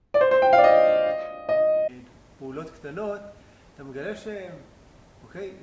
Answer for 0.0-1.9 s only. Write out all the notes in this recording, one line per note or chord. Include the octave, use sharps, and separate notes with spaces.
D5
C5
C5
G5
F5
D5
D#5
D#5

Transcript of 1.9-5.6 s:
פעולות קטנות, אתה מגלה ש... אוקיי?